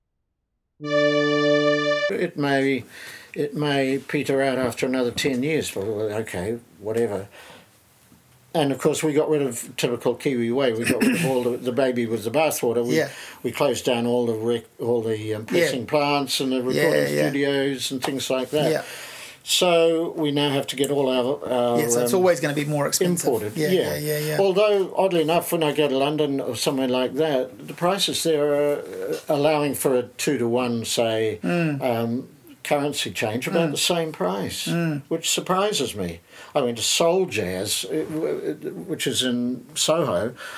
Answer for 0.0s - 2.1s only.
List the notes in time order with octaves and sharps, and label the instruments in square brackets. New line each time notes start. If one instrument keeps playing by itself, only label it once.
[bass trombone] D3 [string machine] D5